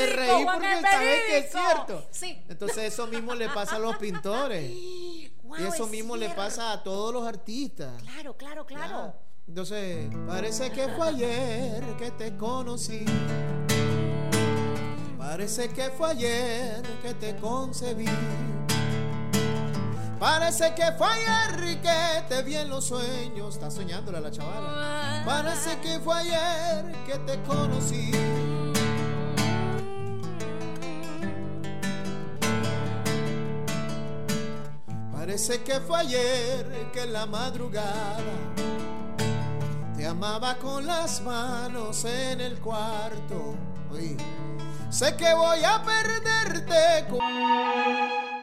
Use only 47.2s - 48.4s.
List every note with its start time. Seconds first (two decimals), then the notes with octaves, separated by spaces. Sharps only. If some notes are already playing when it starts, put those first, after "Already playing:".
Already playing: B3 A#5
47.66 G#5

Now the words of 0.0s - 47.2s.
Te reí porque sabes que es cierto. Sí. Entonces eso mismo le pasa a los pintores. y eso mismo le pasa a todos los artistas. Claro, claro, claro. Entonces, parece que fue ayer que te conocí. Parece que fue ayer que te concebí. Parece que fue ayer que te vi en los sueños. Está soñándola la chavala. Parece que fue ayer que te conocí. Parece que fue ayer que en la madrugada te amaba con las manos en el cuarto. sé que voy a perderte